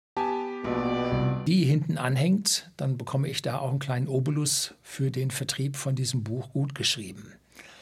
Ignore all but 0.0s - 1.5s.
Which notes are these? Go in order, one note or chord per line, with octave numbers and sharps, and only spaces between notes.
B3 G4 G#5 A5
A#1 B2 D5
C2